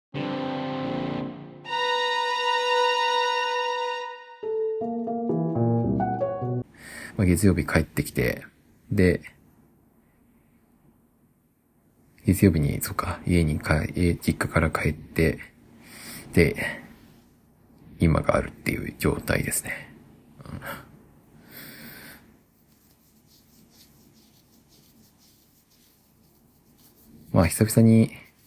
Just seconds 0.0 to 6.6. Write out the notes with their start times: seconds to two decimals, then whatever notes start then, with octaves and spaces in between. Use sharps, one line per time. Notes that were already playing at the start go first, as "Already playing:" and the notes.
0.15 G2 D3 F3 C4
0.84 A#1
1.65 B4 A#5
4.43 A4
4.81 A#3
5.07 A#3
5.29 E3
5.55 A#2
5.84 C2
6.00 F#5
6.21 C#5
6.41 B2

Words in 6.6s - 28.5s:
まあ、月曜日帰ってきて、で、月曜日に、そっか、家に帰、家、実家から帰って、で、今があるっていう状態ですね。うんまあ、久々に、